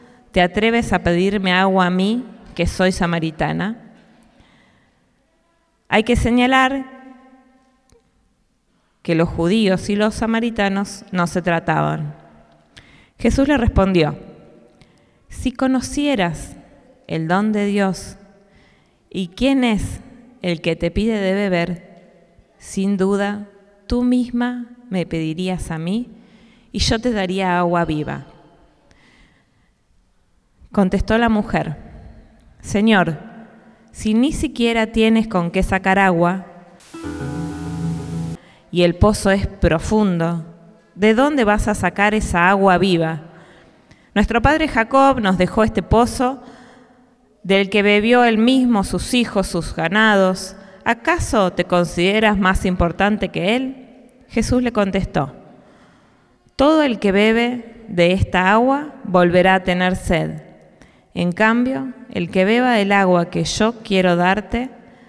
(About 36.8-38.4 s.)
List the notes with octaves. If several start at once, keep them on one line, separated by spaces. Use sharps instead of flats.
E4
E2 D4
C#3 B3
E3
E2
A2
E3
A2 G#4
E3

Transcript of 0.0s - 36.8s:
te atreves a pedirme agua a mí, que soy samaritana? Hay que señalar que los judíos y los samaritanos no se trataban. Jesús le respondió, si conocieras el don de Dios y quién es el que te pide de beber, sin duda tú misma me pedirías a mí y yo te daría agua viva. Contestó la mujer, Señor, si ni siquiera tienes con qué sacar agua